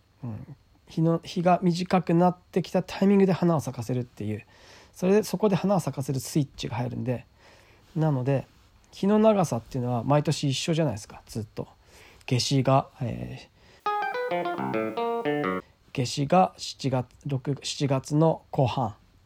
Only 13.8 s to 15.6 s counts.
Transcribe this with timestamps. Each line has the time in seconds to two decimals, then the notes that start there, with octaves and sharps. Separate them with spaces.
13.86 G#4
14.02 G5
14.14 B4
14.31 F3
14.45 F4
14.58 C2
14.74 A2
14.97 A#3
15.25 D3
15.44 F#2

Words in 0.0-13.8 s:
うん、日の日が短くなってきたタイミングで花を咲かせるっていうそれでそこで花を咲かせるスイッチが入るんでなので日の長さっていうのは毎年一緒じゃないですかずっと。夏至が、えー、